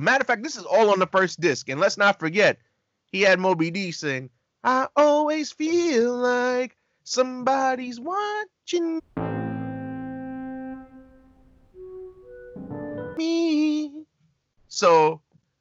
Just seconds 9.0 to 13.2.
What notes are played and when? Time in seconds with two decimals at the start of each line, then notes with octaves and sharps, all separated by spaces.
9.17 A1 C4
11.74 F#4
12.23 B4
12.56 G2 D3 F#3 G#3 C4
12.70 A2 D3 A#3 G#4 D5
12.98 F#2 D#3 D4 B4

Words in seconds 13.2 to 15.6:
me. So,